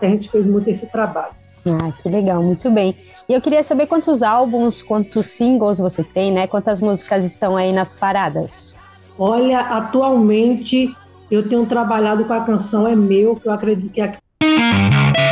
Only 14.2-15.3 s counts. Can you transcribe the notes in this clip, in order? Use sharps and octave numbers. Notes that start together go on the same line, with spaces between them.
D#4
A#3
G2
C#2
C#3 E5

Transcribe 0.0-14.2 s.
A gente fez muito esse trabalho. Ah, que legal, muito bem. E eu queria saber quantos álbuns, quantos singles você tem, né? Quantas músicas estão aí nas paradas? Olha, atualmente eu tenho trabalhado com a canção É Meu, que eu acredito que é a que